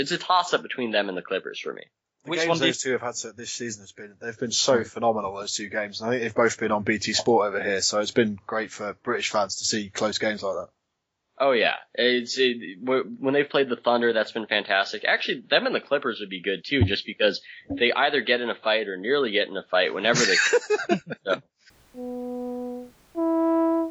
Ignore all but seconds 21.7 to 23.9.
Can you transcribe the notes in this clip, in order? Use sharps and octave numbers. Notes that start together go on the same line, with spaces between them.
B3
E4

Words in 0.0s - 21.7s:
It's a toss up between them and the Clippers for me. The Which games one do those two have had to, this season has been they've been so phenomenal those two games. And I think they've both been on BT Sport over here, so it's been great for British fans to see close games like that. Oh yeah, it's it, when they've played the Thunder, that's been fantastic. Actually, them and the Clippers would be good too, just because they either get in a fight or nearly get in a fight whenever they. so.